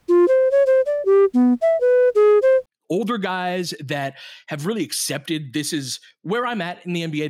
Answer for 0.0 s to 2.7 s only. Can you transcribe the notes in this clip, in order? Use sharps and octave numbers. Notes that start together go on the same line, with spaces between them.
F4
C5
C#5
C5
D5
G4
B3
E5
B4
G#4
C5